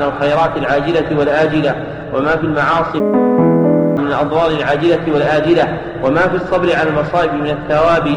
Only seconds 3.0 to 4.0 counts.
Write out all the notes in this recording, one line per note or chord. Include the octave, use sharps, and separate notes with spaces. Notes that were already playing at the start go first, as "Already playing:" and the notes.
Already playing: G#3 D4
B3
E3
D4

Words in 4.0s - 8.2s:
من الأضرار العاجلة والآجلة وما في الصبر على المصائب من الثواب